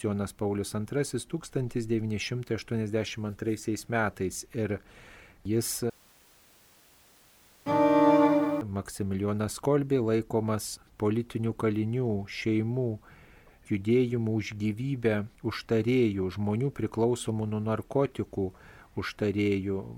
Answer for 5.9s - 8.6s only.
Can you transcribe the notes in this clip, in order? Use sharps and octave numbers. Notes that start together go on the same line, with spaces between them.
D#3 D4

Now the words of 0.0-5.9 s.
Jonas Paulius II 1982 metais ir jis